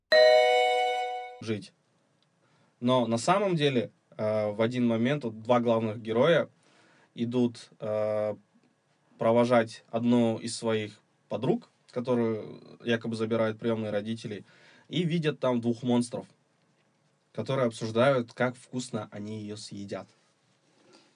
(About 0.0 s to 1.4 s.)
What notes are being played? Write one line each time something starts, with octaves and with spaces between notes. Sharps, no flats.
B4 D#5 F#5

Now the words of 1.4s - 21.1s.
жить. Но на самом деле э, в один момент вот два главных героя идут э, провожать одну из своих подруг, которую якобы забирают приемные родители, и видят там двух монстров, которые обсуждают, как вкусно они ее съедят.